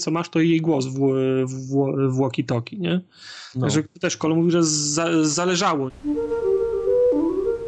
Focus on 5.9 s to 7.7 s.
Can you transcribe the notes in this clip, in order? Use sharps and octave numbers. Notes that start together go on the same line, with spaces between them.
D4
A#4
A#4
G4
A#4
G4
B4
D4
E4
F#4
G4
A#4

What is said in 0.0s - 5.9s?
co masz, to jej głos w, w, w walkie-talkie, nie? No. Także też Kolo mówi, że za, zależało